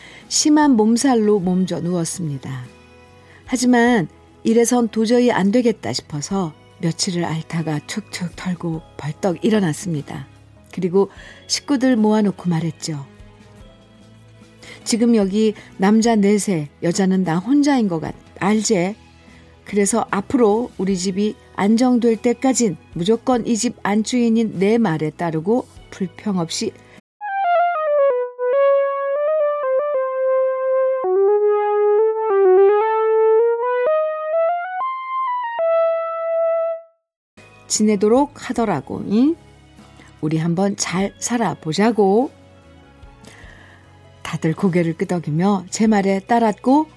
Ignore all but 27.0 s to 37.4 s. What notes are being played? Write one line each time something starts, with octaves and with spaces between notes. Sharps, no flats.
G#5
G5
F5
E5
F5
D#5
D5
C#5
B4
B4
C#5
D5
D#5
D5
C5
D5
C5
F#4
G4
G#4
G#4
A4
A4
G4
F#4
G4
G#4
A4
A#4
A#4
B4
D#5
E5
F5
F#5
C6
B5
A#5
E5